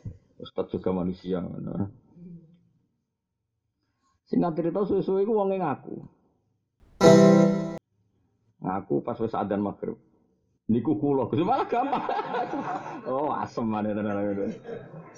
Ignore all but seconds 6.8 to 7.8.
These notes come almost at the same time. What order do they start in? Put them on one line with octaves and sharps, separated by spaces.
G3 E3 C3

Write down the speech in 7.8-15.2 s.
Ngaku pas wis adzan maghrib. Niku kula, Gus malah gampang. oh, asem mana tenan